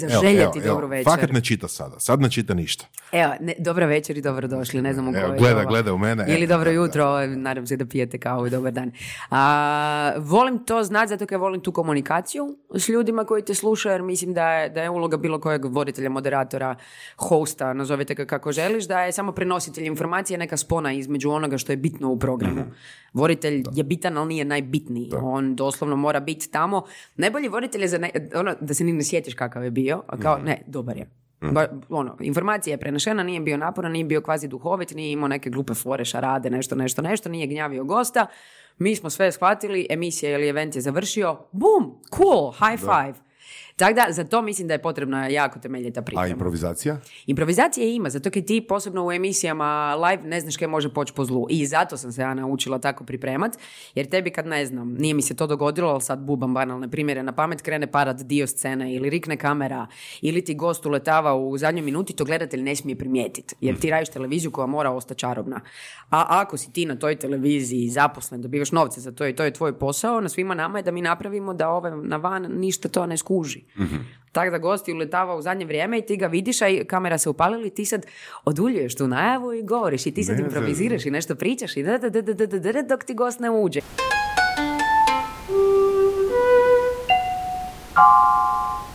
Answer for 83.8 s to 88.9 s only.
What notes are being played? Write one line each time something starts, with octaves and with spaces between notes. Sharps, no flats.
C5
G#5
F#5
D4
A5
C4
G4
B4
F#5 F7
F#5 G#5 C6 D6 F6